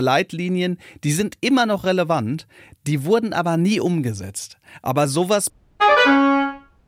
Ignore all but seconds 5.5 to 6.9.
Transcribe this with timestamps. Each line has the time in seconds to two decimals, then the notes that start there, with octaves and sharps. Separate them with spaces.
5.80 G#4
5.88 D5
5.97 B4
6.05 C#4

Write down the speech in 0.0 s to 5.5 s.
Leitlinien, die sind immer noch relevant, die wurden aber nie umgesetzt. Aber sowas